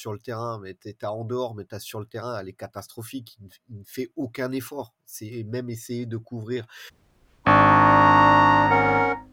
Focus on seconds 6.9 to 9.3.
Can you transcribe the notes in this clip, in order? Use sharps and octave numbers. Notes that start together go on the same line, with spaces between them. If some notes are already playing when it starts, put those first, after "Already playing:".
G#1 D4 A#5 C#6
C#4 A#4 F#5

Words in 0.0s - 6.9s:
sur le terrain. Mais t'es en dehors, mais t'as sur le terrain, elle est catastrophique. Il, ne fait aucun effort. C'est même essayer de couvrir.